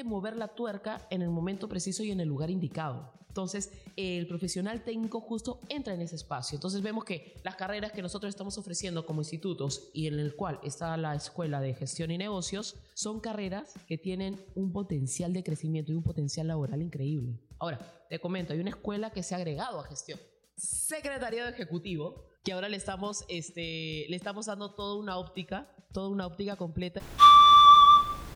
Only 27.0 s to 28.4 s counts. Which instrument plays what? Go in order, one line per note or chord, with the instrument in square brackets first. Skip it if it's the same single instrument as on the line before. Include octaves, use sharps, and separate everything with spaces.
[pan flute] D6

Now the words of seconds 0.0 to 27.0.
mover la tuerca en el momento preciso y en el lugar indicado. Entonces, el profesional técnico justo entra en ese espacio. Entonces vemos que las carreras que nosotros estamos ofreciendo como institutos y en el cual está la Escuela de Gestión y Negocios son carreras que tienen un potencial de crecimiento y un potencial laboral increíble. Ahora, te comento, hay una escuela que se ha agregado a gestión. Secretariado Ejecutivo, que ahora le estamos, este, le estamos dando toda una óptica, toda una óptica completa